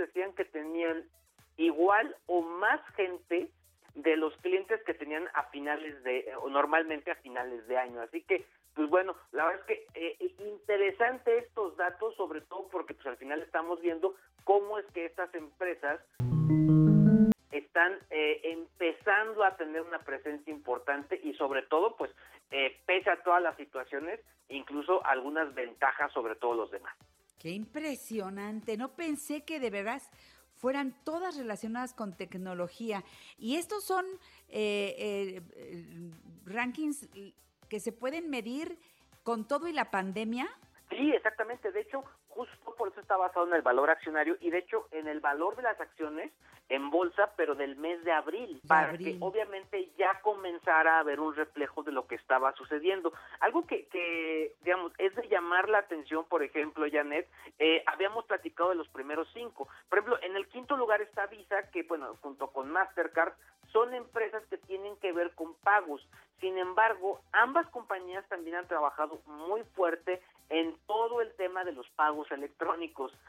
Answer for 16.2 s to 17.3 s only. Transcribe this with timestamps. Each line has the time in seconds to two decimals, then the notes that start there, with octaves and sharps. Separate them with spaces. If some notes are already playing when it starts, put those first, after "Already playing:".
Already playing: B2
16.32 D#3
16.50 D#4
16.69 D#3
16.87 G#3
17.06 A3